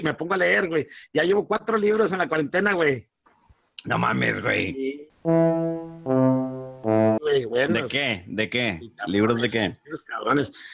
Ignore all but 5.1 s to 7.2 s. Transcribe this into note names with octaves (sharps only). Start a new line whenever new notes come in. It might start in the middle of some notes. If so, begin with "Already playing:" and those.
E3
C3
A2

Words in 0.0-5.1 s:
me pongo a leer, güey. Ya llevo cuatro libros en la cuarentena, güey. No mames, güey. Sí,